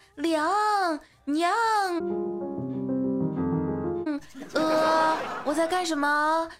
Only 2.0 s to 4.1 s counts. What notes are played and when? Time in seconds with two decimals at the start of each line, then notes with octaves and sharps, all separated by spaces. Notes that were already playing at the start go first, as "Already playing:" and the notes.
Already playing: G3 F4
2.10 G#3
2.25 G#3
2.41 C#4
2.57 C3
2.73 G3
2.89 C4
3.04 G3
3.20 D#3
3.37 F2
3.52 D#3
3.68 G#3
3.83 F4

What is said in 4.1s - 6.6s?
呃，我在干什么？